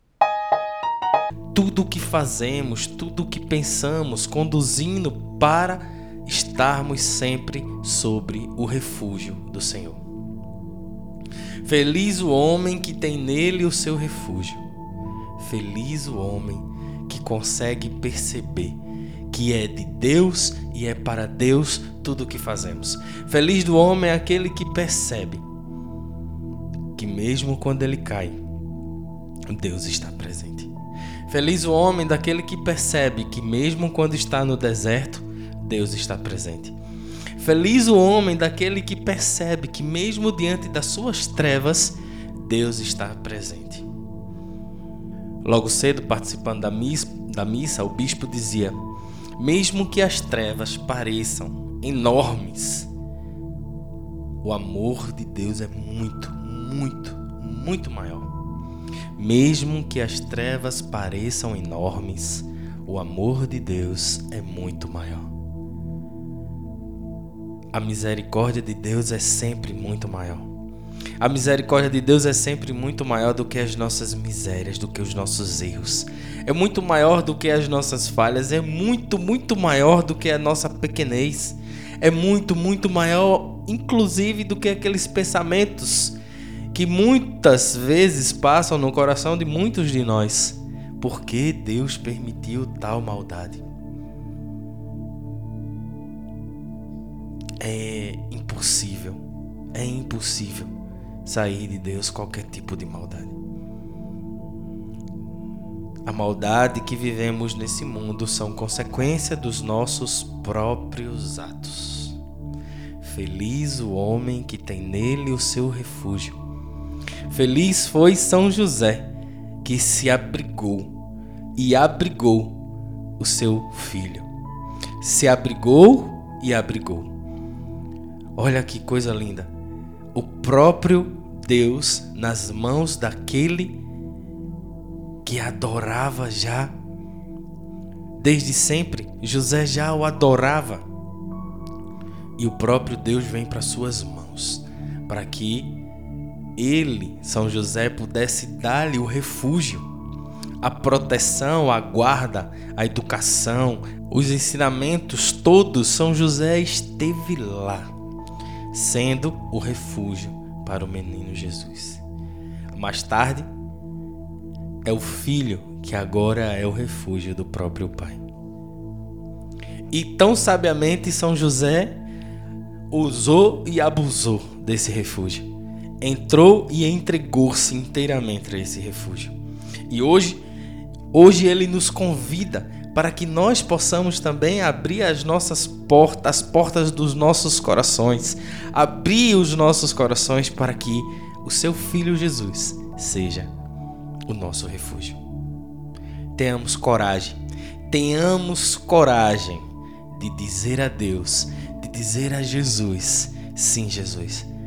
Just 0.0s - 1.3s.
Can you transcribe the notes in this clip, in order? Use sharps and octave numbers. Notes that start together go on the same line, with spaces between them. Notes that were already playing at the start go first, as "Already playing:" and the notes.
D#5 G#5
D#5 G#5
A#5
F#5 A#5
D#5 G#5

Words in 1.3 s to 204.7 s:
tudo o que fazemos, tudo o que pensamos, conduzindo para estarmos sempre sobre o refúgio do Senhor. Feliz o homem que tem nele o seu refúgio. Feliz o homem que consegue perceber que é de Deus e é para Deus tudo o que fazemos. Feliz do homem é aquele que percebe que mesmo quando ele cai, Deus está presente. Feliz o homem daquele que percebe que mesmo quando está no deserto, Deus está presente. Feliz o homem daquele que percebe que, mesmo diante das suas trevas, Deus está presente. Logo cedo, participando da missa, da missa, o bispo dizia: Mesmo que as trevas pareçam enormes, o amor de Deus é muito, muito, muito maior. Mesmo que as trevas pareçam enormes, o amor de Deus é muito maior. A misericórdia de Deus é sempre muito maior. A misericórdia de Deus é sempre muito maior do que as nossas misérias, do que os nossos erros. É muito maior do que as nossas falhas, é muito, muito maior do que a nossa pequenez. É muito, muito maior, inclusive, do que aqueles pensamentos que muitas vezes passam no coração de muitos de nós. Por que Deus permitiu tal maldade? É impossível, é impossível sair de Deus qualquer tipo de maldade. A maldade que vivemos nesse mundo são consequência dos nossos próprios atos. Feliz o homem que tem nele o seu refúgio. Feliz foi São José que se abrigou e abrigou o seu filho. Se abrigou e abrigou. Olha que coisa linda. O próprio Deus nas mãos daquele que adorava já. Desde sempre, José já o adorava. E o próprio Deus vem para suas mãos, para que ele, São José, pudesse dar-lhe o refúgio, a proteção, a guarda, a educação, os ensinamentos todos. São José esteve lá, sendo o refúgio para o menino Jesus. Mais tarde, é o filho que agora é o refúgio do próprio pai. E tão sabiamente São José usou e abusou desse refúgio. Entrou e entregou-se inteiramente a esse refúgio. E hoje, hoje ele nos convida para que nós possamos também abrir as nossas portas, as portas dos nossos corações, abrir os nossos corações para que o seu filho Jesus seja o nosso refúgio. Tenhamos coragem, tenhamos coragem de dizer a Deus, de dizer a Jesus: sim, Jesus,